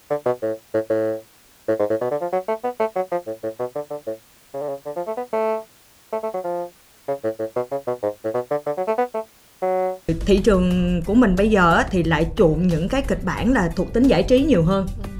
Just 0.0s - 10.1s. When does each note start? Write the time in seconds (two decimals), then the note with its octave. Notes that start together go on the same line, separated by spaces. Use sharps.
0.10 D3
0.26 B2
0.42 A2
0.74 A2
0.90 A2
1.68 A2
1.79 G#2
1.90 A2
2.01 B2
2.11 D3
2.21 F3
2.32 F#3
2.48 A3
2.64 B3
2.80 A3
2.95 F#3
3.11 F3
3.27 A2
3.43 A2
3.59 B2
3.75 D3
3.90 D3
4.06 A2
4.54 C#3
4.61 D3
4.69 C#3
4.86 D3
4.96 F3
5.07 A3
5.17 B3
5.33 A3
6.12 A3
6.23 A3
6.34 F#3
6.44 F3
7.08 C#3
7.24 A2
7.39 A2
7.56 B2
7.71 C#3
7.87 B2
8.03 G#2
8.24 A2
8.34 B2
8.51 D3
8.66 D3
8.77 F#3
8.87 A3
8.98 B3
9.14 A3
9.62 F#3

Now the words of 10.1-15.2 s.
thị trường của mình bây giờ á, thì lại chuộng những cái kịch bản là thuộc tính giải trí nhiều hơn.